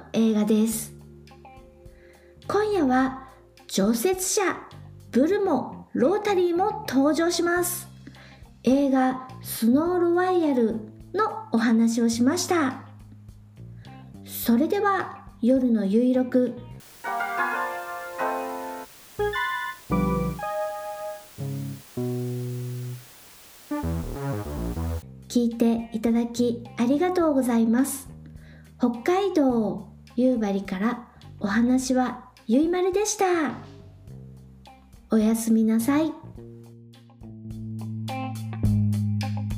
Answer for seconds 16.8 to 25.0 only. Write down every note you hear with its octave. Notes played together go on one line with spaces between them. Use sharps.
G3 A#3 F#5 A#5
G4 F5 F#5
B3 F4 G#5
A#4 C5 D5 A5
A3 C4 B4 D#5
A#1 G#4 G#6
B5 C6 F#6 A6
B1 D3 F3 G3 B4 D6
D#5 G#5
G#2 C#3
B2
D4
E2
D#1
C#3
G#2
D2
A#1
E2